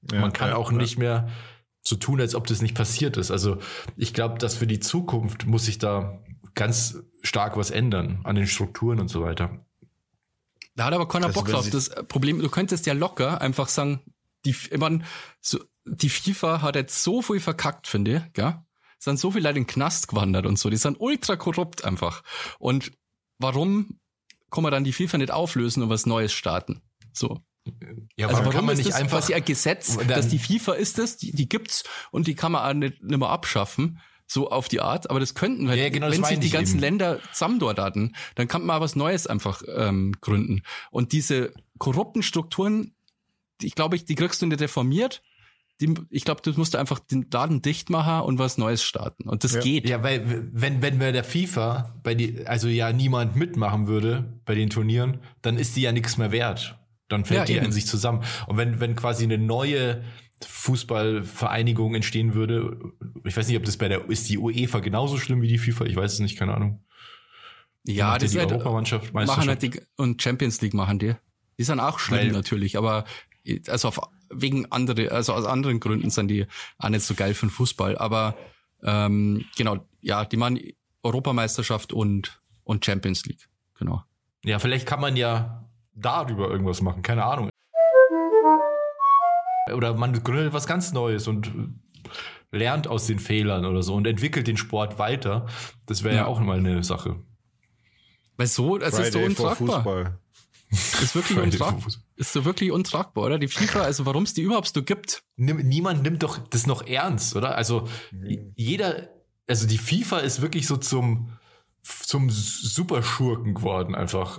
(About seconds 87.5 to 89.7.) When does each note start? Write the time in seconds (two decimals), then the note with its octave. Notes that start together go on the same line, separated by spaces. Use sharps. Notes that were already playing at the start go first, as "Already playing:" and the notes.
87.74 E5
87.92 C5
88.09 E4
88.30 A4
88.42 D#4
88.57 D5
88.99 C#6
89.20 F5
89.44 F#5